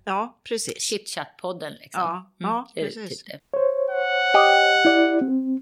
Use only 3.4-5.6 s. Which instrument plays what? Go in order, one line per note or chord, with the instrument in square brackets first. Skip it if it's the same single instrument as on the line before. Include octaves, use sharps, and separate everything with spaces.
[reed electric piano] C5 C#5
[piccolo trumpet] F#5
[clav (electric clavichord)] G4 D#5
[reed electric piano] E4 D5
C4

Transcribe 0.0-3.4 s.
ja, precis. Chitchat-podden liksom. Ja, Mm, ja är precis. typ.